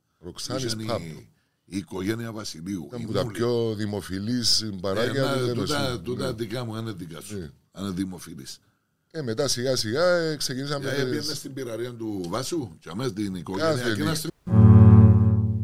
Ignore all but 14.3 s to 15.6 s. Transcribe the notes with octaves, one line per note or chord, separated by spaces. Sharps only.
F#2 A2